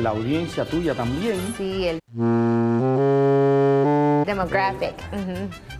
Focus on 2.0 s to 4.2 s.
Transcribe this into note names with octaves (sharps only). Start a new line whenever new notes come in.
A#2
C3
C#3
D3